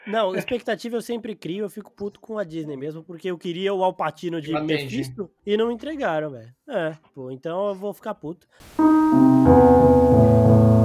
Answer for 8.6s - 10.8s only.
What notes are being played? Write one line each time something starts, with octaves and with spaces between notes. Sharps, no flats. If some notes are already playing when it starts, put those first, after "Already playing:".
D#4
C3
E2
E2
A2
A2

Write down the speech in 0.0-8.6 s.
Não, expectativa eu sempre crio, eu fico puto com a Disney mesmo, porque eu queria o Alpatino de. Mephisto e não entregaram, velho. É, pô, então eu vou ficar puto.